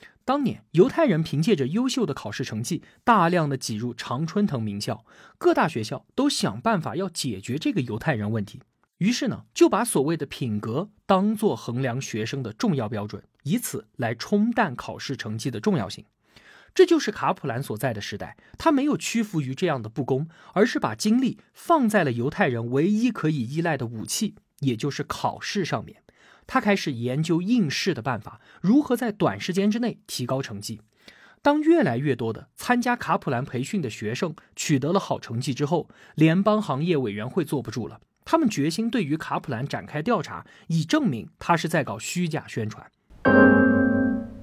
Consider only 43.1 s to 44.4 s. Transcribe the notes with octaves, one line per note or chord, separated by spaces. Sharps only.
G2 G#3 A#3 C4 C#5 G6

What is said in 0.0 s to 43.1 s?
当年，犹太人凭借着优秀的考试成绩，大量的挤入常春藤名校。各大学校都想办法要解决这个犹太人问题，于是呢，就把所谓的品格当做衡量学生的重要标准，以此来冲淡考试成绩的重要性。这就是卡普兰所在的时代，他没有屈服于这样的不公，而是把精力放在了犹太人唯一可以依赖的武器，也就是考试上面。他开始研究应试的办法，如何在短时间之内提高成绩。当越来越多的参加卡普兰培训的学生取得了好成绩之后，联邦行业委员会坐不住了，他们决心对于卡普兰展开调查，以证明他是在搞虚假宣传。